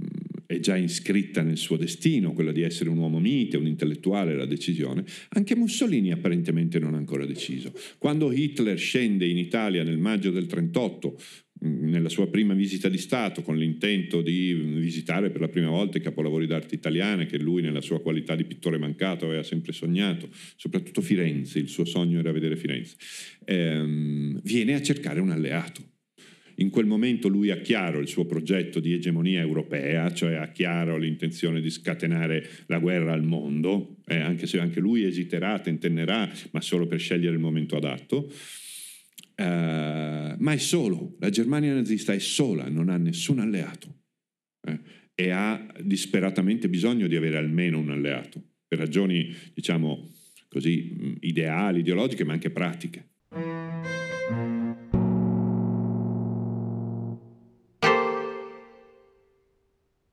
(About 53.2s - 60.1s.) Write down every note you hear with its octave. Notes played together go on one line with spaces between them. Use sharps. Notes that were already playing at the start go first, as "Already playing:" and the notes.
E3
C5
A#2
A#2 F#3
A#3 G4 A4 C5